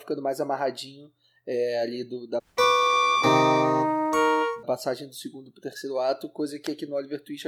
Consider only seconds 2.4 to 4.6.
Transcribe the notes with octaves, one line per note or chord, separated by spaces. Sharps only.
B4 C#6 D6
C3 D#3 D#4
A#4 C#6